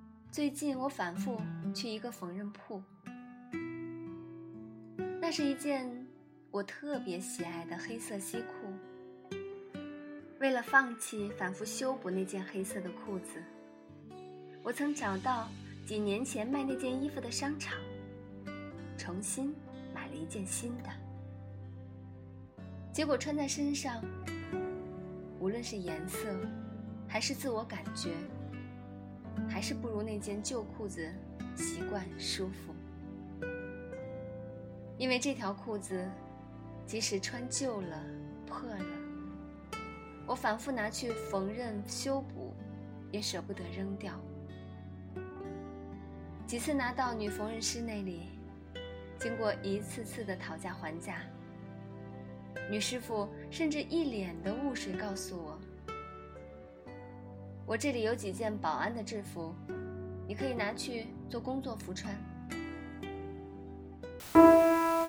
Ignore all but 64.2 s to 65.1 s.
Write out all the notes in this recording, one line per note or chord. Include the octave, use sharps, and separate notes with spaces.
E4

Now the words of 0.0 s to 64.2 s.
最近我反复去一个缝纫铺。那是一件我特别喜爱的黑色西裤。为了放弃反复修补那件黑色的裤子，我曾找到几年前卖那件衣服的商场，重新买了一件新的。结果穿在身上，无论是颜色。还是自我感觉，还是不如那件旧裤子习惯舒服。因为这条裤子，即使穿旧了、破了，我反复拿去缝纫修补，也舍不得扔掉。几次拿到女缝纫师那里，经过一次次的讨价还价，女师傅甚至一脸的雾水告诉我。我这里有几件保安的制服，你可以拿去做工作服穿。